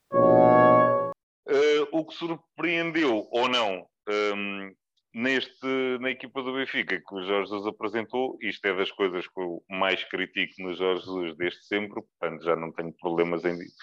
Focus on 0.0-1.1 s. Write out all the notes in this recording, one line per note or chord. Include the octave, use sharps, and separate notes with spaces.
A#1 B2 F#4 C#5